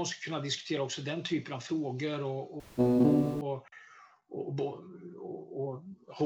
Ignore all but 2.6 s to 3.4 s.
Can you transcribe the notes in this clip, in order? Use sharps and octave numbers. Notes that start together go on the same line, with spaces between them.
B2
B2
D3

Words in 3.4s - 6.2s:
och, och, och ha